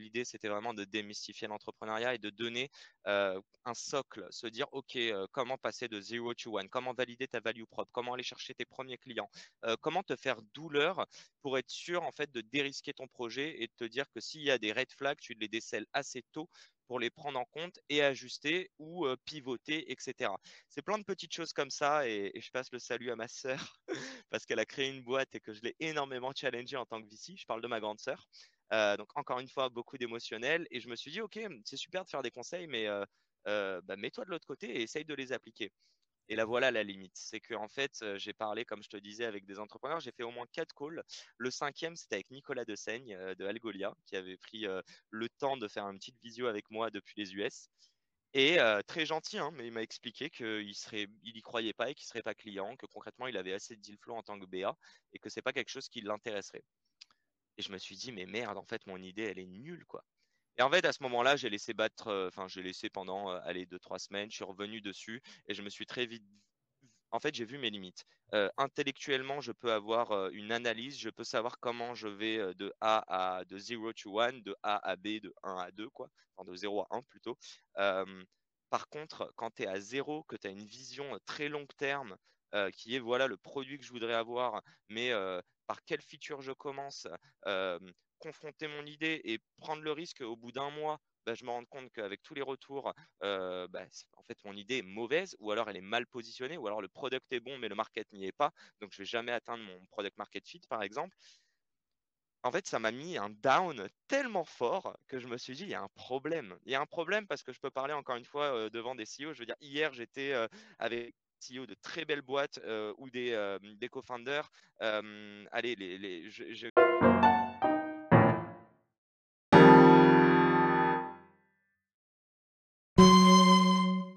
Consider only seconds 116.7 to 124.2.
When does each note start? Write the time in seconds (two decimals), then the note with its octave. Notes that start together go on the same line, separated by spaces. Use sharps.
116.77 F4 B4 E5 F5
117.01 F#2 A#3 C5
117.23 F#5 A5
117.62 D#4 G5
118.12 A#1 E2 A2 C#4 F5
119.52 F2 D#3 F3 G3
122.98 F#3 C6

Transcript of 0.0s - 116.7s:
L'idée c'était vraiment de démystifier l'entrepreneuriat et de donner euh, un socle, se dire ok, euh, comment passer de zero to one, comment valider ta value propre, comment aller chercher tes premiers clients, euh, comment te faire douleur pour être sûr en fait de dérisquer ton projet et de te dire que s'il y a des red flags, tu les décèles assez tôt pour les prendre en compte et ajuster ou pivoter, etc. C'est plein de petites choses comme ça et, et je passe le salut à ma sœur parce qu'elle a créé une boîte et que je l'ai énormément challengée en tant que VC. Je parle de ma grande sœur. Euh, donc encore une fois, beaucoup d'émotionnel. Et je me suis dit, OK, c'est super de faire des conseils, mais euh, euh, bah, mets-toi de l'autre côté et essaye de les appliquer. Et là, voilà la limite. C'est que, en fait, j'ai parlé, comme je te disais, avec des entrepreneurs. J'ai fait au moins quatre calls. Le cinquième, c'était avec Nicolas Desaigne de Algolia, qui avait pris le temps de faire une petite visio avec moi depuis les US. Et très gentil, hein, mais il m'a expliqué qu'il serait, il y croyait pas et qu'il serait pas client, que concrètement il avait assez de deal flow en tant que BA et que c'est pas quelque chose qui l'intéresserait. Et je me suis dit, mais merde, en fait, mon idée, elle est nulle, quoi. Et en fait, à ce moment-là, j'ai laissé battre, enfin, j'ai laissé pendant, allez, deux, trois semaines, je suis revenu dessus et je me suis très vite en fait, j'ai vu mes limites. Euh, intellectuellement, je peux avoir euh, une analyse, je peux savoir comment je vais euh, de A à de 0 to 1, de A à B, de 1 à 2, quoi. Enfin, de 0 à 1 plutôt. par contre, quand tu es à 0, que tu as une vision très long terme, qui est voilà le produit que je voudrais avoir, mais par quelle feature je commence, confronter mon idée et prendre le risque au bout d'un mois bah, je me rends compte qu'avec tous les retours, euh, bah, en fait, mon idée est mauvaise, ou alors elle est mal positionnée, ou alors le product est bon, mais le market n'y est pas. Donc, je vais jamais atteindre mon product market fit, par exemple. En fait, ça m'a mis un down tellement fort que je me suis dit, il y a un problème. Il y a un problème parce que je peux parler encore une fois euh, devant des CEO. Je veux dire, hier, j'étais euh, avec CEO de très belles boîtes euh, ou des, euh, co-founders. Euh, allez, les, les,